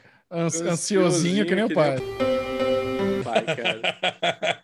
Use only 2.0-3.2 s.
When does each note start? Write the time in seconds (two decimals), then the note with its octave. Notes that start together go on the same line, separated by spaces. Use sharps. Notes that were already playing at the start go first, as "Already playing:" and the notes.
Already playing: G4
2.20 C4
2.60 C4
2.99 G3